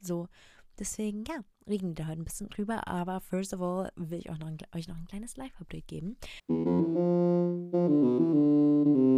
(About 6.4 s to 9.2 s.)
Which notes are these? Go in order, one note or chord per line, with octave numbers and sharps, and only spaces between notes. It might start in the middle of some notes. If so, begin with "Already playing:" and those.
E2
F2
E3
F3
F3
D3
B2
E3
D3
D3
C3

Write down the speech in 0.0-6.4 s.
So, deswegen, ja, reden wir da heute ein bisschen drüber. Aber first of all will ich euch noch ein, euch noch ein kleines Live-Update geben.